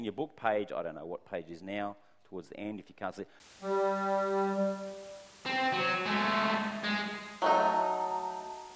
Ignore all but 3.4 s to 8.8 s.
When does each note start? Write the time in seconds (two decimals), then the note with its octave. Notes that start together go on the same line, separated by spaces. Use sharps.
3.62 G3
5.46 C4
5.73 F#3
6.06 G#3 A3
6.84 G#3
7.42 F#3 A3 D#4